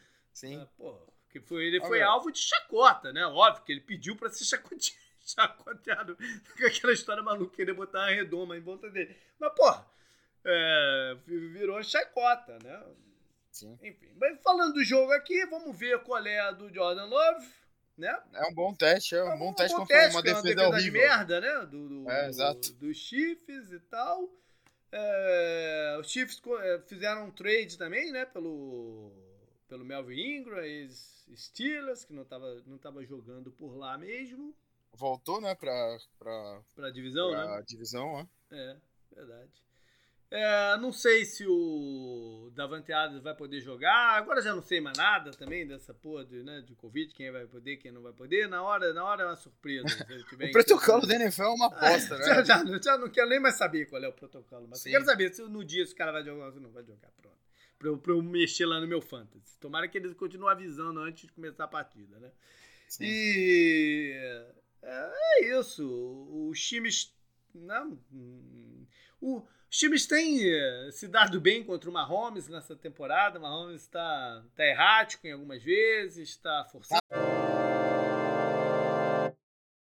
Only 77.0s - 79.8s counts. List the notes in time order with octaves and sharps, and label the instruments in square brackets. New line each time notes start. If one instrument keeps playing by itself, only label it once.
[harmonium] A2 C3 D#3 C5 D5 F5